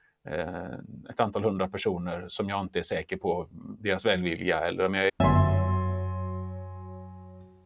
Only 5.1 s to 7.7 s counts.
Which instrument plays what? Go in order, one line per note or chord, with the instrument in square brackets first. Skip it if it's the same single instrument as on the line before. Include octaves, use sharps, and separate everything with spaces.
[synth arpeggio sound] G1 E5 [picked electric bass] F#2 [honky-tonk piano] F#3 A6 [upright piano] G#5 C6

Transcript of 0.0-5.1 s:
eh, ett antal hundra personer som jag inte är säker på deras välvilja eller om jag